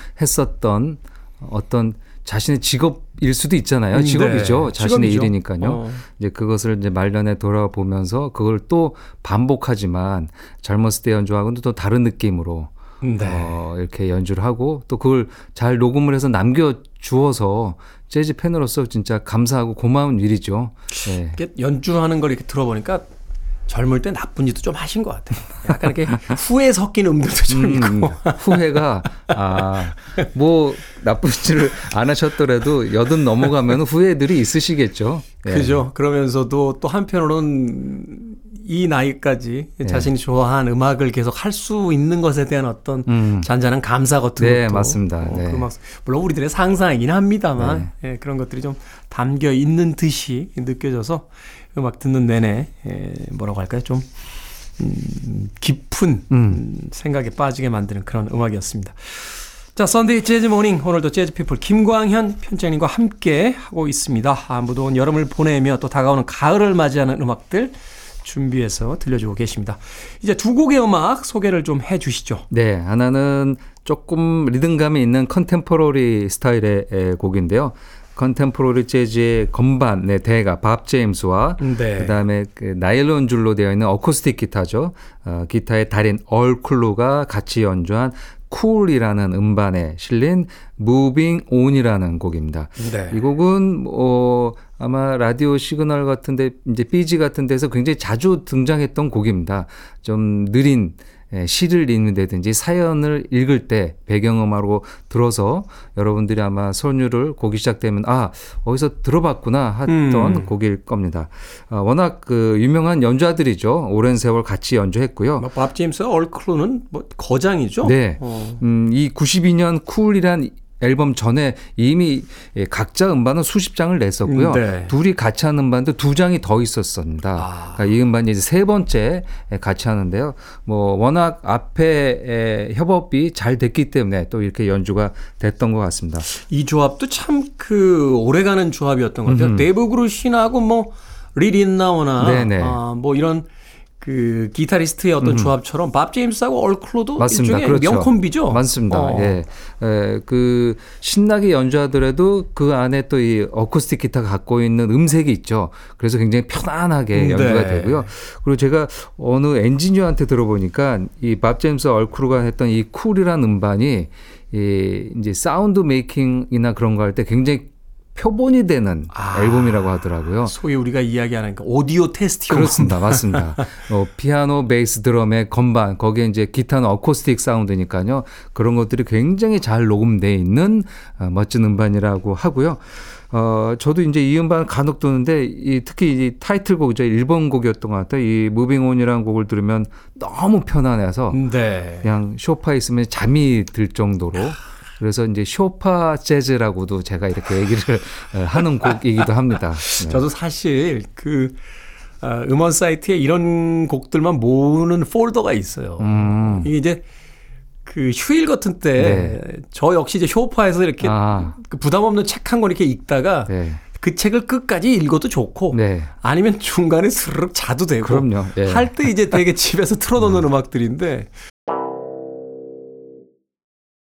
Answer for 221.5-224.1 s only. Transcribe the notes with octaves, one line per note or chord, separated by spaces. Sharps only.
C2 E3